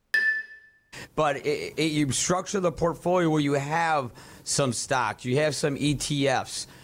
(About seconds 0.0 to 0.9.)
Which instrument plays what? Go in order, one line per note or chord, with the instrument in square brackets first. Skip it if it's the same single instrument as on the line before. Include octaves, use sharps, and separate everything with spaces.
[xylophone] A6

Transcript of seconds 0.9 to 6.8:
but it, it, you structure the portfolio where you have some stocks, you have some ETFs,